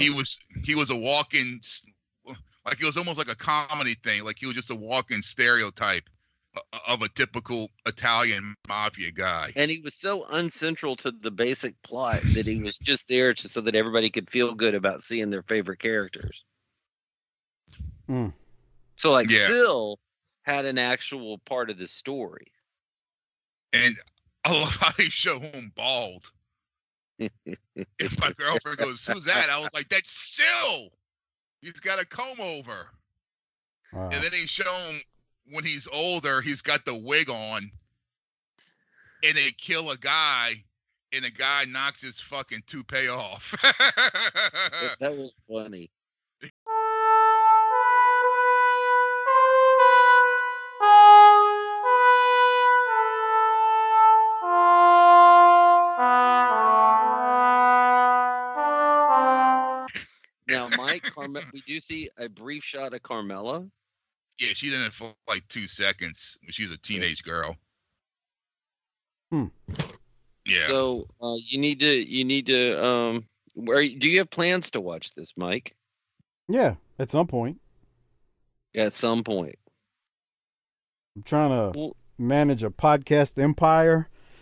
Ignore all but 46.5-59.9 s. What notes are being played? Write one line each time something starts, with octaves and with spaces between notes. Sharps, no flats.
A4
B4
B4
C5
B4
G#4
B4
A4
F4
B3
A3
B3
D4
C4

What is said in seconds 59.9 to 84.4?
Now, Mike, Carme- we do see a brief shot of Carmela. yeah, she's in it for like two seconds when she was a teenage girl. Hmm. Yeah. So uh, you need to you need to um where do you have plans to watch this, Mike? yeah, at some point, At some point. I'm trying to Well- manage a podcast empire.